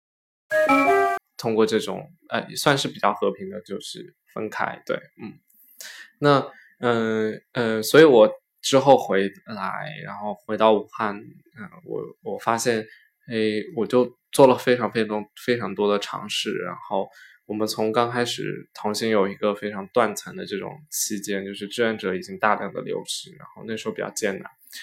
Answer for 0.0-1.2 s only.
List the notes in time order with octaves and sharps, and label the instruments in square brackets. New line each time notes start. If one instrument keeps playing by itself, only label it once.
[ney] D#5 [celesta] G#6
[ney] C#4 [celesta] G#5 E6 D7
[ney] G4 [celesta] F5